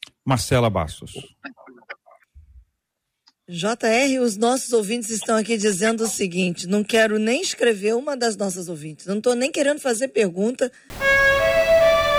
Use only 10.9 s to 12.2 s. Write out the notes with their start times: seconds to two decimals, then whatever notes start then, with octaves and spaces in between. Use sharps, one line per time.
11.01 C#5
11.42 E5
11.83 D5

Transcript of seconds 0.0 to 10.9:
Marcela Bastos. JR, os nossos ouvintes estão aqui dizendo o seguinte: não quero nem escrever uma das nossas ouvintes, não estou nem querendo fazer pergunta